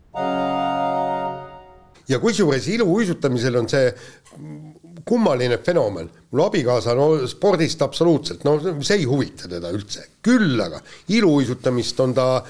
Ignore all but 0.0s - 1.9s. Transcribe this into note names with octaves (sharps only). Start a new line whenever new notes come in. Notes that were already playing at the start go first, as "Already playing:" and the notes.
C#3 F#3 D#5 F5 F#5 A#5